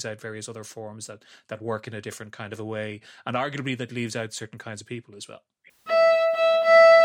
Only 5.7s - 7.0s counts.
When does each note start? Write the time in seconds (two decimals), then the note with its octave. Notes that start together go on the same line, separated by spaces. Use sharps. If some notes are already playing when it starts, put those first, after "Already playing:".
5.88 E5
6.35 E5
6.64 E5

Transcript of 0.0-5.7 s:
out various other forms that, that work in a different kind of a way, and arguably that leaves out certain kinds of people as well.